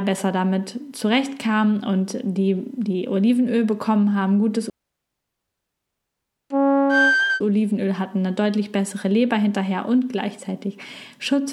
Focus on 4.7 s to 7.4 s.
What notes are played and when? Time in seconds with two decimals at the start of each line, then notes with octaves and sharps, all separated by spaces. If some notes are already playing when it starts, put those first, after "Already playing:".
6.53 C#4
6.92 G6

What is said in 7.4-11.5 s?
Olivenöl hatten eine deutlich bessere Leber hinterher und gleichzeitig Schutz